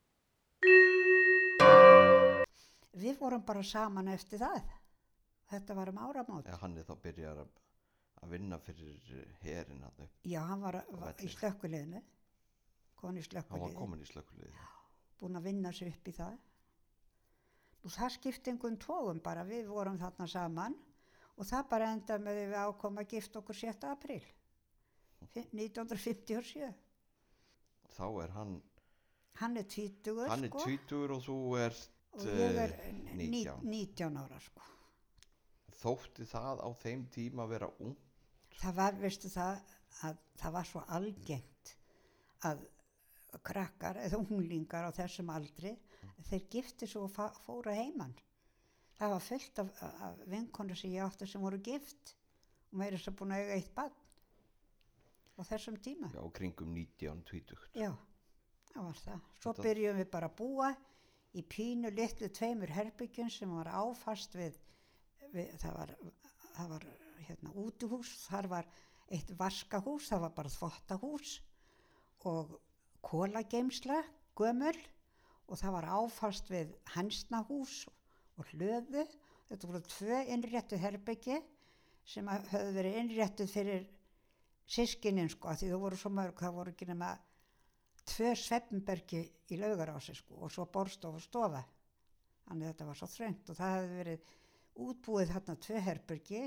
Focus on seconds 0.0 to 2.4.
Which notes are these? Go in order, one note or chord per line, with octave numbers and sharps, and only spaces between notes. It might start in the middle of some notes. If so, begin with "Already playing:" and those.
F#4 A#6 E7
F#2 C5 D5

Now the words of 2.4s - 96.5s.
Við vorum bara saman eftir það. Þetta var um áramót. Já hann er þá byrjar að, að vinna fyrir herin. Já, hann var, var í í Hann var komin í slökkuliði. Búin að vinna sér upp í það. Nú það skipti einhvern tóum bara, við vorum þarna saman og það bara endaði með því við ákom að gifta okkur 7. apríl, 1957. Þá er hann, Hann er tvítugur, hann er sko, tvítur og þú ert og ég er eh, ní- 19. 19 ára, sko. Þótti það á þeim tíma að vera ung? Það var, veistu það, að það var svo algengt að krakkar eða unglingar á þessum aldri, þeir gifti svo og fóru heimann. Það var fullt af, af vinkonu sem ég átti sem voru gift og meira sem búin að eiga eitt barn á þessum tíma. Já, kringum 19, 20. Já, það var það. Svo Þetta- byrjum við bara að búa í pínu litlu tveimur herbyggjum sem var áfast við, við það var, það var hérna útihús, þar var eitt vaskahús, það var bara þvottahús og kólageimsla, gömul og það var áfast við hansnahús og hlöðu. Þetta voru tvö innréttu herbyggi sem höfðu verið innréttuð fyrir sískinin sko, því það voru svo mörg, það voru ekki nema tvö svefnbergi í laugarási sko og svo borstof og stofa. Þannig að þetta var svo þröngt og það hefði verið útbúið þarna tvö herbergi